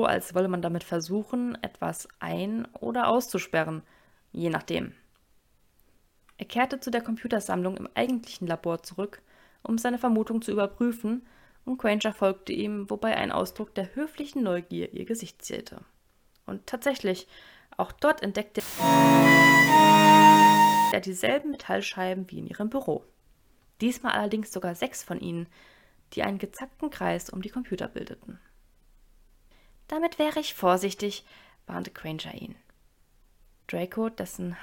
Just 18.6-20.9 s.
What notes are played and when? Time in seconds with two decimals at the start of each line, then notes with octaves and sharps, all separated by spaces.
18.79 C#3 E3 A#3 C#4 E4 A#5
19.25 B5
19.71 D#3 G#3 D#4 A#5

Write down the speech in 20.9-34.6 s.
er dieselben Metallscheiben wie in ihrem Büro. Diesmal allerdings sogar sechs von ihnen, die einen gezackten Kreis um die Computer bildeten. Damit wäre ich vorsichtig, warnte Granger ihn. Draco, dessen